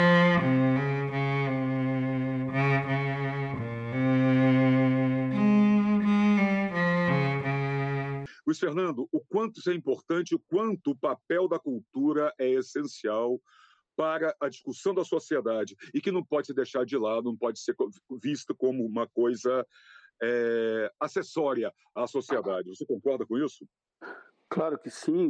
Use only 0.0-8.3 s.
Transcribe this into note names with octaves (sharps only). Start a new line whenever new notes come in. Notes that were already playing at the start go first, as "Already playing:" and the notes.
Already playing: F3
C3
C#3
C#3
C3
C#3
C#3
A#2
C3
G#3
G#3
G3
F3
C#3
C#3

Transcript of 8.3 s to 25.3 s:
Luiz Fernando, o quanto isso é importante, o quanto o papel da cultura é essencial para a discussão da sociedade e que não pode ser deixado de lado, não pode ser visto como uma coisa é, acessória à sociedade. Você concorda com isso? Claro que sim.